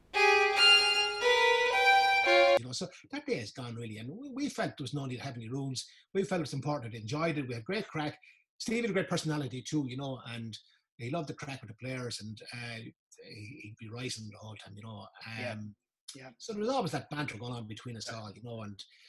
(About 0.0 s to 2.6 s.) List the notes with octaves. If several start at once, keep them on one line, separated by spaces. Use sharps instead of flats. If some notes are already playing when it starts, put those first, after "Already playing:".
G4 G#4
G#4 F6
A#4 B4
G5
F4 C#5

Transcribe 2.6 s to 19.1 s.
You know, so that day is gone really, and we, we felt there was no need to have any rules. We felt it was important. We enjoyed it. We had great crack. Steve had a great personality too, you know, and he loved the crack with the players, and uh, he'd be rising the whole time, you know. Um, yeah. yeah. So there was always that banter going on between us all, you know, and